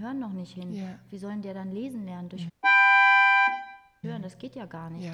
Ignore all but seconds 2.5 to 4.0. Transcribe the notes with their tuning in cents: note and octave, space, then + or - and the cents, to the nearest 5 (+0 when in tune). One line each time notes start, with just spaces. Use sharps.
G5 +10 B5 +25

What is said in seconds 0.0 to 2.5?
Hören noch nicht hin. Ja. Wie sollen der dann lesen lernen durch mhm.